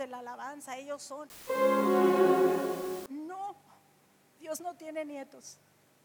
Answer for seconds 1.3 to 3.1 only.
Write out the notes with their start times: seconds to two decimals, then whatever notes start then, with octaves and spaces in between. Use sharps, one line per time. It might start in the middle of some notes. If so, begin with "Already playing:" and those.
1.51 F3 G#3 C#4 C5
1.83 F#4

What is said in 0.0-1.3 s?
de la alabanza, ellos son.